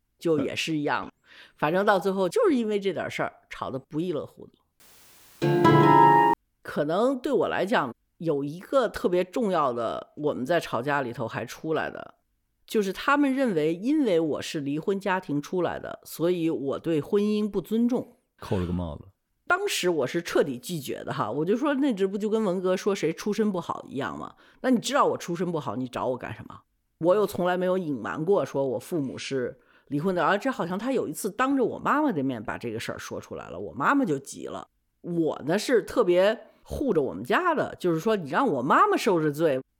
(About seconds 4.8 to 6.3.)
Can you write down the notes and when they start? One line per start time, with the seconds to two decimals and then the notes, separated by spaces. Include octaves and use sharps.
5.42 D3 F3 A3
5.65 D3 E4 G#4 C6
5.80 C#4 G#5 A#5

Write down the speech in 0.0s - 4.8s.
就也是一样。反正到最后就是因为这点事儿吵得不亦乐乎的。